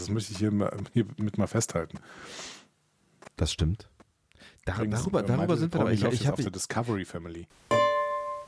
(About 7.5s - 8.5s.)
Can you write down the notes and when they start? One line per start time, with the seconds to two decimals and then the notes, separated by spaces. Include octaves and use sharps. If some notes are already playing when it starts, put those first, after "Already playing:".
7.71 D5 C6